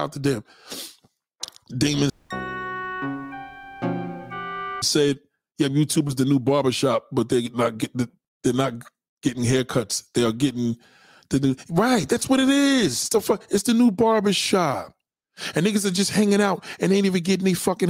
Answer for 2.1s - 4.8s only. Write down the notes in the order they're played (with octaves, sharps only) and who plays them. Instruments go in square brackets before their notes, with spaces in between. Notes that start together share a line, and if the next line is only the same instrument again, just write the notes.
[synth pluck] C2 A#6 [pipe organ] F#4
[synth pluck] C#3
[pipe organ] G5
[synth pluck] B2 F3 C#4
[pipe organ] G4 F#5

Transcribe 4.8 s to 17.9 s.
said, "Yeah, YouTube is the new barbershop, but they're not getting they're not getting haircuts. They are getting the new right. That's what it is. It's the, it's the new barbershop, and niggas are just hanging out and ain't even getting any fucking